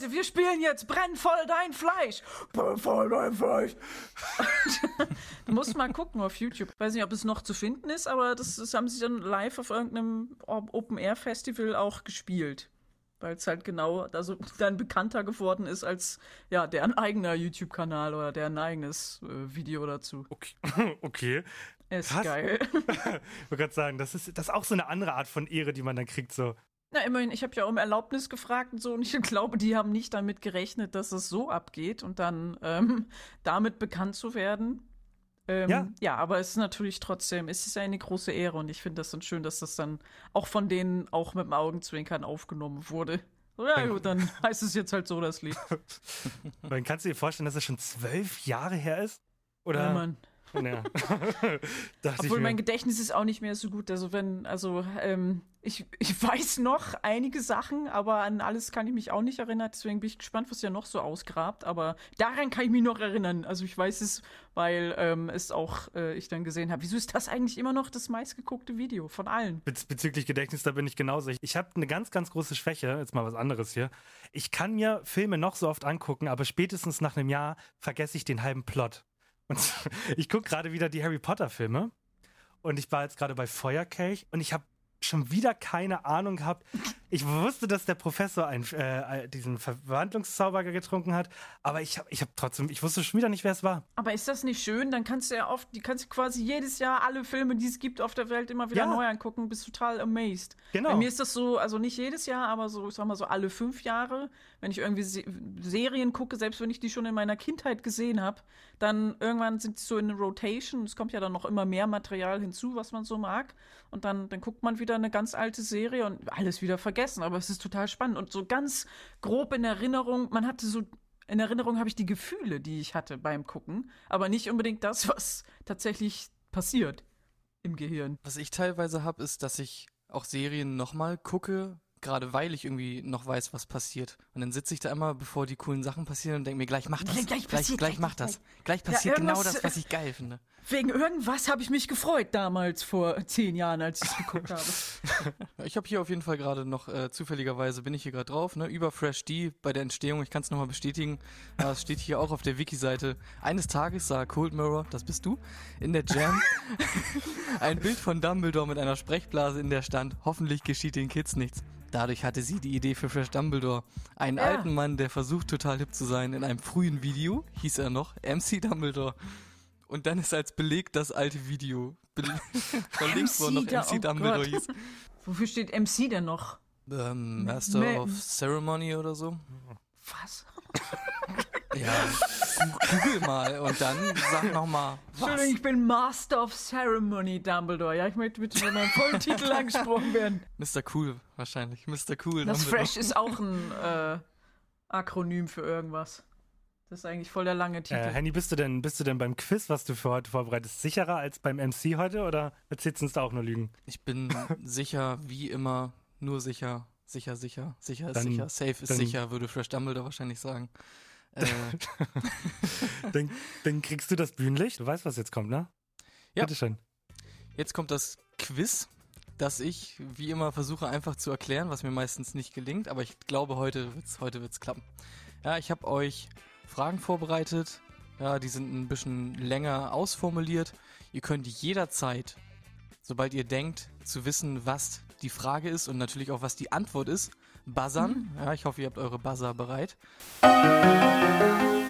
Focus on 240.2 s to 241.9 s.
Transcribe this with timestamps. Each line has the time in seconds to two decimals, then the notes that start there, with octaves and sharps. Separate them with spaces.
240.43 C4 D#5 F#5
240.63 D#3
240.83 F#3
241.01 C4
241.22 F3
241.40 G#3
241.60 C4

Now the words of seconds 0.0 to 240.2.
Leute, wir spielen jetzt Brenn voll dein Fleisch. Brenn voll dein Fleisch. du musst mal gucken auf YouTube. Weiß nicht, ob es noch zu finden ist, aber das, das haben sie dann live auf irgendeinem Open-Air-Festival auch gespielt. Weil es halt genau also dann bekannter geworden ist als ja deren eigener YouTube-Kanal oder deren eigenes äh, Video dazu. Okay. okay. Ist Krass. geil. Ich wollte gerade sagen, das ist, das ist auch so eine andere Art von Ehre, die man dann kriegt. So. Na, immerhin, ich habe ja um Erlaubnis gefragt und so und ich glaube, die haben nicht damit gerechnet, dass es so abgeht und dann ähm, damit bekannt zu werden. Ähm, Ja. ja, aber es ist natürlich trotzdem, es ist ja eine große Ehre und ich finde das dann schön, dass das dann auch von denen auch mit dem Augenzwinkern aufgenommen wurde. Ja gut, dann heißt es jetzt halt so das Lied. Dann kannst du dir vorstellen, dass es schon zwölf Jahre her ist? Oder? Ja, Mann. Ja. Obwohl mein. Gedächtnis ist auch nicht mehr so gut. Also wenn, also ähm, ich, ich weiß noch einige Sachen, aber an alles kann ich mich auch nicht erinnern. Deswegen bin ich gespannt, was ihr noch so ausgrabt. Aber daran kann ich mich noch erinnern. Also ich weiß es, weil ähm, es auch äh, ich dann gesehen habe. Wieso ist das eigentlich immer noch das meistgeguckte Video von allen? Bez bezüglich Gedächtnis, da bin ich genauso. Ich habe eine ganz, ganz große Schwäche. Jetzt mal was anderes hier. Ich kann mir Filme noch so oft angucken, aber spätestens nach einem Jahr vergesse ich den halben Plot. Und ich gucke gerade wieder die Harry Potter Filme und ich war jetzt gerade bei Feuerkelch und ich habe schon wieder keine Ahnung gehabt. Ich wusste, dass der Professor einen, äh, diesen Verwandlungszauber getrunken hat, aber ich habe ich hab trotzdem, ich wusste schon wieder nicht, wer es war. Aber ist das nicht schön? Dann kannst du ja oft, die kannst du quasi jedes Jahr alle Filme, die es gibt auf der Welt, immer wieder Ja. neu angucken, bist total amazed. Genau. Bei mir ist das so, also nicht jedes Jahr, aber so, ich sag mal so alle fünf Jahre, wenn ich irgendwie Se Serien gucke, selbst wenn ich die schon in meiner Kindheit gesehen habe, dann irgendwann sind sie so in Rotation. Es kommt ja dann noch immer mehr Material hinzu, was man so mag. Und dann, dann guckt man wieder eine ganz alte Serie und alles wieder vergessen. Aber es ist total spannend und so ganz grob in Erinnerung. Man hatte so in Erinnerung habe ich die Gefühle, die ich hatte beim Gucken, aber nicht unbedingt das, was tatsächlich passiert im Gehirn. Was ich teilweise habe, ist, dass ich auch Serien nochmal gucke, gerade weil ich irgendwie noch weiß, was passiert. Und dann sitze ich da immer, bevor die coolen Sachen passieren und denke mir, gleich mach das. Gleich gleich, passiert, gleich, gleich, mach gleich, das. Gleich passiert Ja, genau das, was ich geil finde. Wegen irgendwas habe ich mich gefreut damals vor zehn Jahren, als ich geguckt habe. Ich habe hier auf jeden Fall gerade noch, äh, zufälligerweise bin ich hier gerade drauf, ne, über Fresh D bei der Entstehung, ich kann es nochmal bestätigen, äh, es steht hier auch auf der Wiki-Seite, eines Tages sah Cold Mirror, das bist du, in der Jam, ein Bild von Dumbledore mit einer Sprechblase, in der stand, hoffentlich geschieht den Kids nichts. Dadurch hatte sie die Idee für Fresh Dumbledore. Einen Ja. alten Mann, der versucht total hip zu sein. In einem frühen Video hieß er noch MC Dumbledore. Und dann ist als Beleg das alte Video verlinkt worden, noch da- MC oh Dumbledore Gott. hieß. Wofür steht MC denn noch? Ähm, Master Ma- of Ceremony oder so. Was? Ja, google mal und dann sag noch mal was. Entschuldigung, ich bin Master of Ceremony Dumbledore. Ja, ich möchte bitte mit meinem vollen Titel angesprochen werden. Mr. Cool wahrscheinlich. Mr. Cool. Das Dumbledore. Fresh ist auch ein äh, Akronym für irgendwas. Das ist eigentlich voll der lange Titel. Äh, Henny, bist du denn, bist du denn beim Quiz, was du für heute vorbereitest, sicherer als beim MC heute oder erzählst du uns da auch nur Lügen? Ich bin sicher, wie immer, nur sicher, sicher, sicher, sicher ist Dann- sicher, safe ist sicher, würde Fresh Dumbledore wahrscheinlich sagen. Äh, Dann, dann kriegst du das Bühnenlicht. Du weißt, was jetzt kommt, ne? Ja. Bitteschön. Jetzt kommt das Quiz, das ich wie immer versuche einfach zu erklären, was mir meistens nicht gelingt, aber ich glaube, heute wird's, heute wird's klappen. Ja, ich habe euch Fragen vorbereitet. Ja, die sind ein bisschen länger ausformuliert. Ihr könnt jederzeit, sobald ihr denkt, zu wissen, was die Frage ist und natürlich auch was die Antwort ist, buzzern. Ja, ich hoffe, ihr habt eure Buzzer bereit